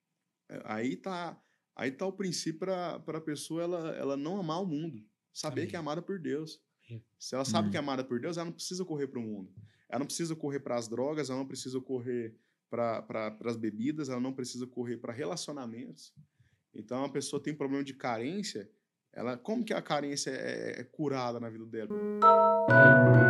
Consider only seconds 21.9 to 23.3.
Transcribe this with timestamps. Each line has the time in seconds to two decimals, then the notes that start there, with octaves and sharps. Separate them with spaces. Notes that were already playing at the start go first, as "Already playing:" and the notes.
Already playing: G#3
22.22 A#4 E5 A#5 E6
22.68 B2 C#5 E5 B5 F#6
22.77 C#3
22.85 B2
23.06 B2
23.14 A#2 F#6